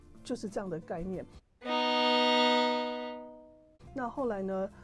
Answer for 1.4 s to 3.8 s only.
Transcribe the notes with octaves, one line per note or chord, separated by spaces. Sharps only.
B3 D#4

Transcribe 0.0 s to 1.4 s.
就是这样的概念。